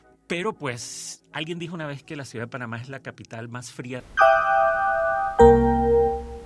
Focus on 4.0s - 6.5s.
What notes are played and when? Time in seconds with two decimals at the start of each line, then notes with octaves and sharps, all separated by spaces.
4.17 E5 G5 D6 D#6 F#6 G6
5.39 C2 A#3 A#4 G5